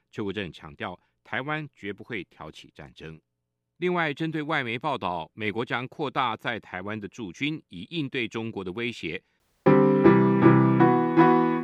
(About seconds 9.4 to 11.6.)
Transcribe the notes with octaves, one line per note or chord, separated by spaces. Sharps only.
D3 G3 C4 G4
C3 E3 G3
C3 E3 G3
E3 B3 F#4
E3 B3 F#4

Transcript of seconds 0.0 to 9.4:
邱国正强调，台湾绝不会挑起战争。另外，针对外媒报道，美国将扩大在台湾的驻军，以应对中国的威胁。